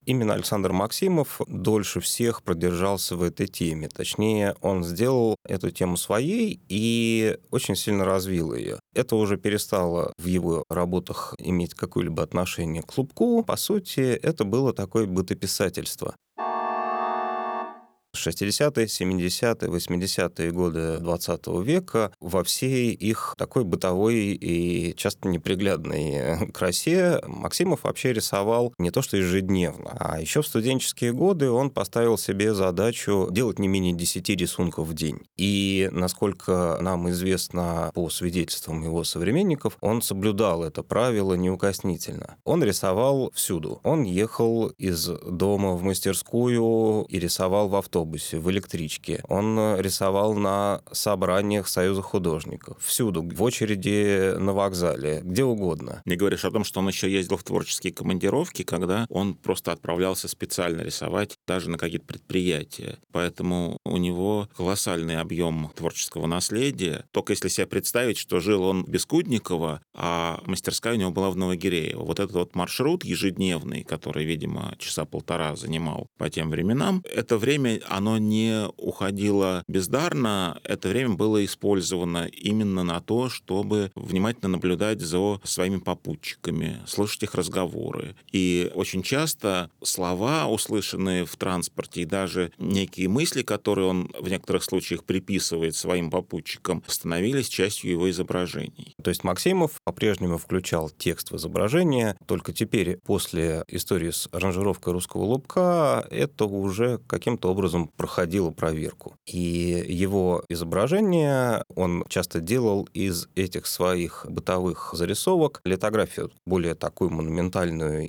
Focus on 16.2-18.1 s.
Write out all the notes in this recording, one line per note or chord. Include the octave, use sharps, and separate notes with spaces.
A3 A#3 D#4 F#4 G#4 A5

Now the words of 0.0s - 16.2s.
именно Александр Максимов дольше всех продержался в этой теме. Точнее, он сделал эту тему своей и очень сильно развил ее. Это уже перестало в его работах иметь какое-либо отношение к клубку. По сути, это было такое бытописательство.